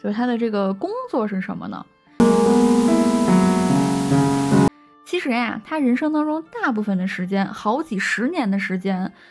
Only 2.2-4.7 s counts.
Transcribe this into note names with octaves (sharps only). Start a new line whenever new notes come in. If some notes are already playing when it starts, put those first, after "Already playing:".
Already playing: F#3 G#3 A#3
B3
E4
F#3
C#3
C#3
C#3 F#3 G#3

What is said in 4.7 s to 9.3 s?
其实呀，他人生当中大部分的时间，好几十年的时间，